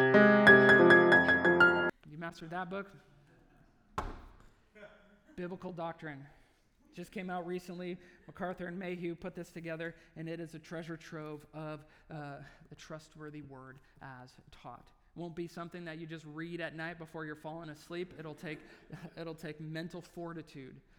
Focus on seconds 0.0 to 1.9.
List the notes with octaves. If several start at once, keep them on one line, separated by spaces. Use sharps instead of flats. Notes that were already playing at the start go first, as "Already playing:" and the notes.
Already playing: C3 G#6
G#3
C3 G#6
G#6
F3
G#6
F2 G#6
G#6
F3 G#6
F6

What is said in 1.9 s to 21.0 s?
You mastered that book? Biblical doctrine. Just came out recently. MacArthur and Mayhew put this together, and it is a treasure trove of uh, the trustworthy word as taught. It won't be something that you just read at night before you're falling asleep. It'll take, it'll take mental fortitude,